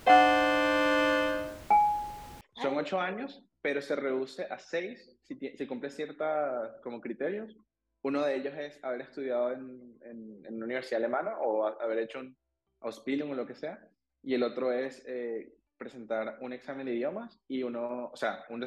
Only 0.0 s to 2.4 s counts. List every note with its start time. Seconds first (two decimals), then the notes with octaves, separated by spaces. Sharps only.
0.07 D4 D#4 C5 F#5
1.70 G#5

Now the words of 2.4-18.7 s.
Son ocho años, pero se reduce a seis si, si cumple ciertos como criterios. Uno de ellos es haber estudiado en, en, en una universidad alemana o haber hecho un Ausbildung o lo que sea. Y el otro es eh, presentar un examen de idiomas y uno, o sea, un